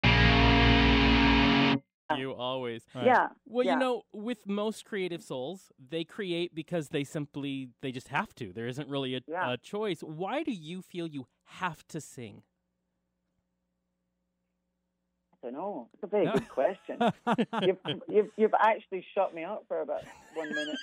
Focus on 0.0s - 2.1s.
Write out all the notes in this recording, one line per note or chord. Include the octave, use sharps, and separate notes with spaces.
A#1 C#3 A#3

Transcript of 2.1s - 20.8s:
argue always. Right. Yeah. Well, yeah. you know, with most creative souls, they create because they simply they just have to. There isn't really a, Yeah. a choice. Why do you feel you have to sing? I don't know. It's a very good question. you've, you've you've actually shut me up for about one minute.